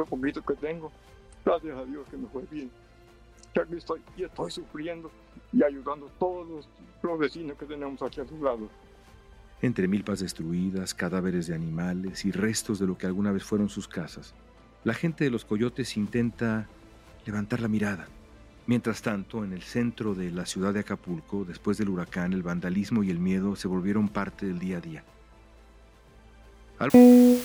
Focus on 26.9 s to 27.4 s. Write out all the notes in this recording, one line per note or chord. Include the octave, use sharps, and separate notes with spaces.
B3